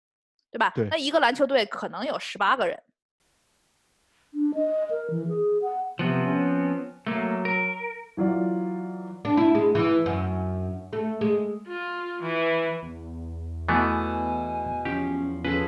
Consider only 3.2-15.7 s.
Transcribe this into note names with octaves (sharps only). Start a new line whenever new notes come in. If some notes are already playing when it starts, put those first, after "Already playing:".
D4
D#5
A#4
E3
G#4
F#5
C3 F3 B3 C4
C#4
F#3 A3 A#3
A#4
E3 F#3 F4 D5
D4
E4
G#3
E3
F#2
A3
G#3
F4
E3
E2
B2 E3 A3 B3 G#5
F3 C#4 G4
F3 C#4 G#4 A4 B4